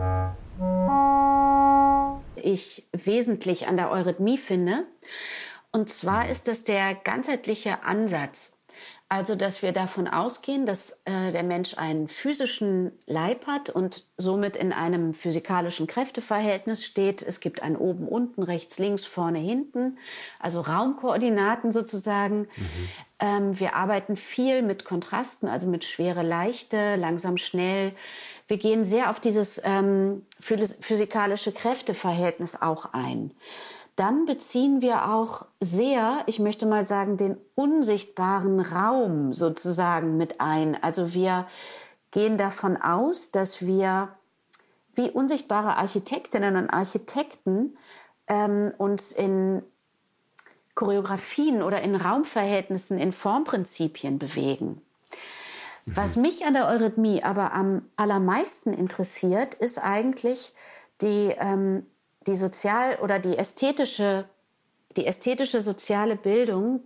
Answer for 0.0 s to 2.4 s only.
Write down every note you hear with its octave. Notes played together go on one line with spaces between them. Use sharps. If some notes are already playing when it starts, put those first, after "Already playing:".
Already playing: F#2
F#3
C#4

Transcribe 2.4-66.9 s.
ich wesentlich an der Eurythmie finde. Und zwar ist das der ganzheitliche Ansatz. Also, dass wir davon ausgehen, dass äh, der Mensch einen physischen Leib hat und somit in einem physikalischen Kräfteverhältnis steht. Es gibt ein oben, unten, rechts, links, vorne, hinten, also Raumkoordinaten sozusagen. Mhm. Ähm, wir arbeiten viel mit Kontrasten, also mit schwere, leichte, langsam, schnell. Wir gehen sehr auf dieses ähm, physikalische Kräfteverhältnis auch ein dann beziehen wir auch sehr, ich möchte mal sagen, den unsichtbaren Raum sozusagen mit ein. Also wir gehen davon aus, dass wir wie unsichtbare Architektinnen und Architekten ähm, uns in Choreografien oder in Raumverhältnissen, in Formprinzipien bewegen. Mhm. Was mich an der Eurythmie aber am allermeisten interessiert, ist eigentlich die ähm, die sozial oder die ästhetische, die ästhetische soziale Bildung,